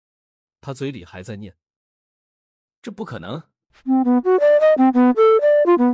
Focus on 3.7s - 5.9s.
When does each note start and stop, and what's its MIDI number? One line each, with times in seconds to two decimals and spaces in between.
3.87 4.02 60
4.04 4.18 59
4.25 4.39 66
4.40 4.59 74
4.61 4.74 75
4.78 4.89 60
4.94 5.11 59
5.16 5.40 69
5.41 5.65 74
5.66 5.75 65
5.78 5.89 59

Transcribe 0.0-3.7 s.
他嘴里还在念：“这不可能，